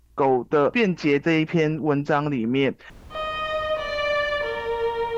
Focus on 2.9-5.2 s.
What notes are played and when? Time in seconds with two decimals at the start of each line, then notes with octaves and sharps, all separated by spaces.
3.11 D#5
3.77 D5
4.44 A#4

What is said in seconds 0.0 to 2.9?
狗的辩解这一篇文章里面，